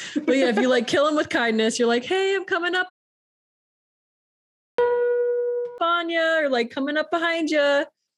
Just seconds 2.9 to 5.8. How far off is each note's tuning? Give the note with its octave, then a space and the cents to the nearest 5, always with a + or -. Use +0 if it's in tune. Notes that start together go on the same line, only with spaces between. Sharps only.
B4 -35